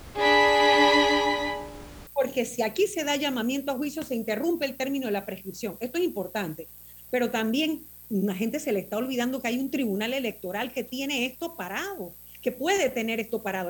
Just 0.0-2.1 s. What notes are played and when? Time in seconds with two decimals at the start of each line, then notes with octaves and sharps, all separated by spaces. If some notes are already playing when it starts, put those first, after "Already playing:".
0.19 D4 G#4 B5 B6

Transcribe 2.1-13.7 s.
Porque si aquí se da llamamiento a juicio, se interrumpe el término de la prescripción. Esto es importante. Pero también la gente se le está olvidando que hay un tribunal electoral que tiene esto parado, que puede tener esto parado.